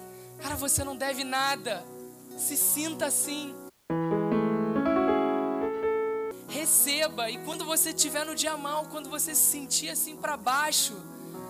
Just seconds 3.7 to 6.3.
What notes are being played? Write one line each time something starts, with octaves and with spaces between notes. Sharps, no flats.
E3
G#3
A3
C#4
E4
F#4
G#4
A4
A4